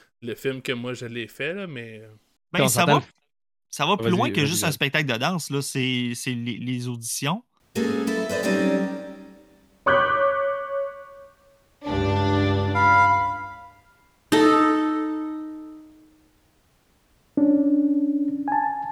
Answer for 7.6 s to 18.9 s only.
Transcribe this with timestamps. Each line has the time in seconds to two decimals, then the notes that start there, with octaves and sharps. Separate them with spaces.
7.75 G#3 A#3 C4 C#4 G#4 A4
8.07 B3 E4 A4
8.29 B4 C5 D5 D#5
8.43 F#3 G3 C4 C#4 D#4 D5
9.86 C#5 C#6 D6 F#6 G6 B6
11.86 C#2 G2 D4
12.75 F5 B5
14.32 D#4 A4
17.37 C#4 D4
18.48 G#5 A5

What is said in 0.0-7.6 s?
le film que moi je l'ai fait. Là, mais. euh, ben, ça va, ça va plus loin que juste un spectacle de danse. là. C'est c'est les, les auditions.